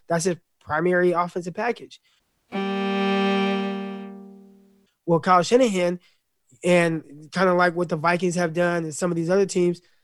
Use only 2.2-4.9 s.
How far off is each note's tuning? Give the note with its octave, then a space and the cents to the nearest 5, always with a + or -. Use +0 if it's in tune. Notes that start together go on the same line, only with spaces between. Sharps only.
G3 +0 A#3 +0